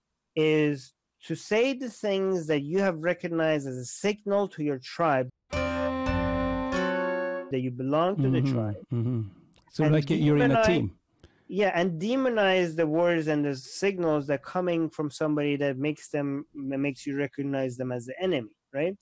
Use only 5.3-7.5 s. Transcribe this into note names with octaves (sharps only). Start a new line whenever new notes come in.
E2 D3 F3 C4 D4
G1 F2 D3 D4 A5
F#3 F4 F#4 A4 C#5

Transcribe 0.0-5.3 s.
is to say the things that you have recognized as a signal to your tribe